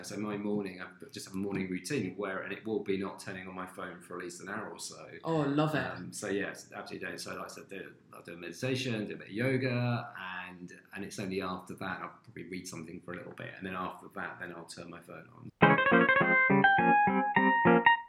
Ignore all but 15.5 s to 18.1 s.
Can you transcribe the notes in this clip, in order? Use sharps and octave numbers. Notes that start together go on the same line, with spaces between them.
C#3 E3 G#3 C#4 C5
C#5
C5
C#5
F3 A#3 C#4 C5
C#5
C5
C#5
F3 G#3 C4 C5
C#3 G3
G5
F3 A#3 C#4 G#5
G3 C4
G3 C4 A#5
F3 A#3 C#4
A#5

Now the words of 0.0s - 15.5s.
So my morning, I've just have a morning routine where, and it will be not turning on my phone for at least an hour or so. oh love it Um, so yeah, it's absolutely don't. So like I said, do, I'll do meditation, do a bit of yoga, and and it's only after that I'll probably read something for a little bit, and then after that, then I'll turn my phone on.